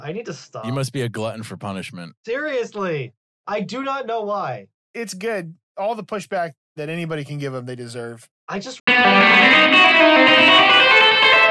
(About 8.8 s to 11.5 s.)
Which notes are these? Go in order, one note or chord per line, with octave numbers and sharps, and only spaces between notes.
B3
G3
A3
B3
C4
D#4
F#4
E4
D#4
C4
D#4
E4
F#4
G4
B4
C5
A4
A4
A4
C5
E5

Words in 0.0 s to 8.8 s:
I need to stop. You must be a glutton for punishment. Seriously, I do not know why. It's good. All the pushback that anybody can give them, they deserve. I just